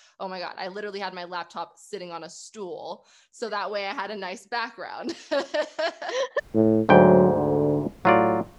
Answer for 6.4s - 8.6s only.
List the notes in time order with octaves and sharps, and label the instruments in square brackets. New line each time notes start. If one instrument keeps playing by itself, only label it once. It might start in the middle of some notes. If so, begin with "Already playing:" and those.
[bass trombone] A2
[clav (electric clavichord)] D2 G#2 G5 [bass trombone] F#3
[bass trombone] D3
[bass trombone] A2 [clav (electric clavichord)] F#3 F4 D5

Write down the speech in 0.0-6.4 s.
Oh my God, I literally had my laptop sitting on a stool. So that way I had a nice background.